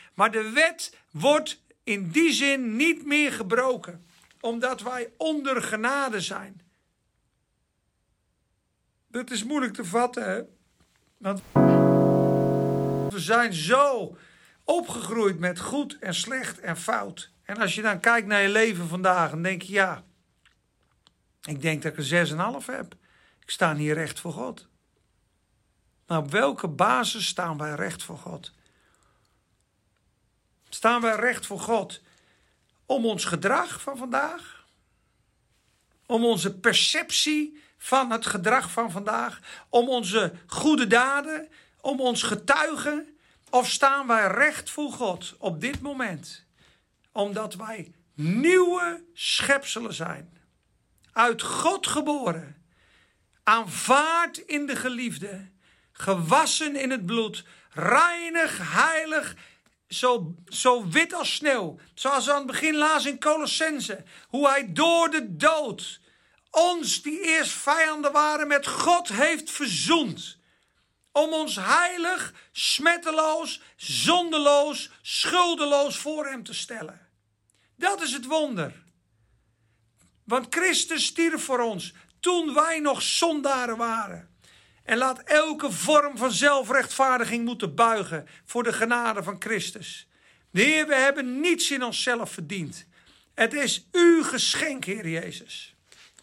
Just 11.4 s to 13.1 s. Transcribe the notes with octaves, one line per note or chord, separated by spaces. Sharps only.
C#3 F#3 B3 E4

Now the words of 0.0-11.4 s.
Maar de wet wordt in die zin niet meer gebroken. Omdat wij onder genade zijn. Dat is moeilijk te vatten, hè? Want